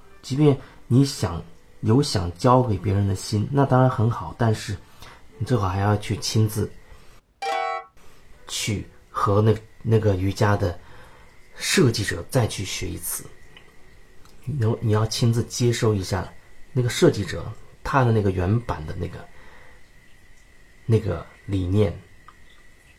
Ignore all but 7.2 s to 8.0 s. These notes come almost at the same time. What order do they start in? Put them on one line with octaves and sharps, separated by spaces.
G5 A#4 E5 F#4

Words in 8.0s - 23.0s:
去和那那个瑜伽的设计者再去学一次。你你要亲自接收一下那个设计者他的那个原版的那个。”那个理念，